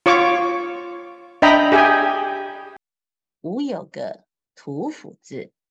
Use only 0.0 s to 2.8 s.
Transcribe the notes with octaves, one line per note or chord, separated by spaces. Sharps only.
F4 C#5 C#6 D6
D4 D#5 E5 G5 A#5 B5
G4 G#4 E5 G5 G#5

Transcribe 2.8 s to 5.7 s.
吾有个土府字